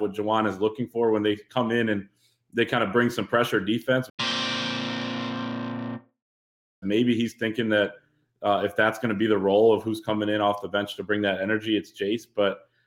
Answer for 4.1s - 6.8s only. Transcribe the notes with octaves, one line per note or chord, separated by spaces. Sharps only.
A#2 C4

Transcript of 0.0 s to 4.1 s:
what Juwan is looking for when they come in and they kind of bring some pressure defense.